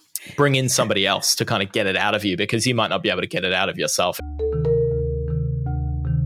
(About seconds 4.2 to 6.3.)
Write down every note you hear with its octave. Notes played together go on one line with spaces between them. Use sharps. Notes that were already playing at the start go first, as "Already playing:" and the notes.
Already playing: D2
A4
C3 D#3
A#4
D2
C3 D#3
D2
C3 D#3